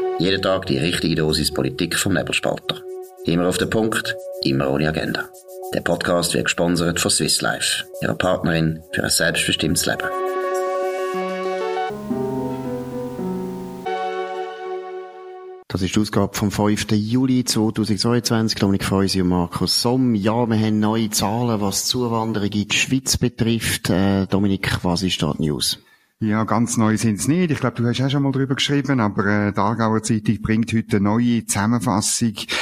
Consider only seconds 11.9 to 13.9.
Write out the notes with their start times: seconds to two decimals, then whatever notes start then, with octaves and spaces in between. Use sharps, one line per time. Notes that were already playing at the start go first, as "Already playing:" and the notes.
Already playing: C#2 G#3
12.10 C3
12.37 B3
12.65 B3
12.91 B3
13.18 F#3